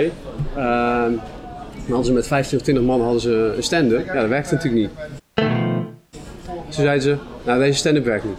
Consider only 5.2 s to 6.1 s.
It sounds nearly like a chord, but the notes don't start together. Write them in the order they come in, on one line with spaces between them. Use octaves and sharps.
A3 D#3 B2 F#3 F3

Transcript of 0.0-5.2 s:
Okay. Uh, dan hadden ze met 25 man hadden ze een stand-up. Ja, dat werkte natuurlijk niet.